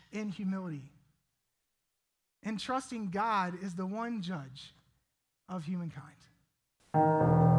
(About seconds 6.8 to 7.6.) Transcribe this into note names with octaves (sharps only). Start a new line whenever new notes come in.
D#3
E1